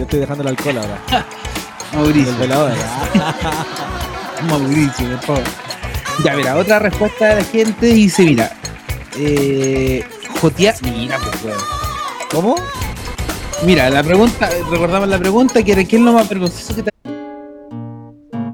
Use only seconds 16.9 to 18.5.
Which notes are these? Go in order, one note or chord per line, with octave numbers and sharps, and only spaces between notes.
C#4 D4 G#4
A#2
A2 C#3 A#3